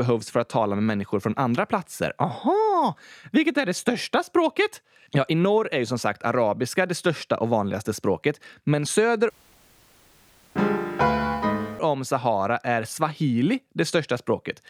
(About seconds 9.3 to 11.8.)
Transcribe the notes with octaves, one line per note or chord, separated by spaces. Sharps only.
D3 F3 G3 G#3
D2 B4 F5
G#2 A3 D#5 B5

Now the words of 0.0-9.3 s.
behövs för att tala med människor från andra platser. Aha! Vilket är det största språket? Ja, i norr är ju som sagt arabiska det största och vanligaste språket. Men söder